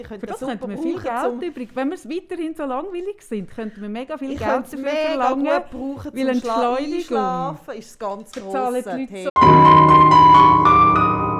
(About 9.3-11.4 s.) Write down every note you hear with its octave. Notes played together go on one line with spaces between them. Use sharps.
C6
F#2 D#3 F#3 B5
C6
C6
B5
C#6
D6
D#6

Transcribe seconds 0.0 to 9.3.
Ich könnte Für das super könnten wir viel Geld zum- übrig. Wenn wir es weiterhin so langweilig sind, könnten wir mega viel Ich Geld dafür mega verlangen. gut brauchen weil Entschleunigung Einschlafen ist das ganz Da grosse zahlen die Leute Thema.